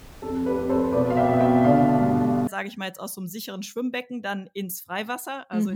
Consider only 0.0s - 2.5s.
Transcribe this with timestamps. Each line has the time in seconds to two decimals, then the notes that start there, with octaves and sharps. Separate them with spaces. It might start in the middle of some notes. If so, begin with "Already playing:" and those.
0.22 F2 A4
0.46 G4 B4
0.57 F2
0.69 A4 C5
0.93 B2 B4 D5
1.10 F5
1.16 E5 G5
1.29 B2
1.40 E5 G5
1.64 D3 D5 F5
2.00 G2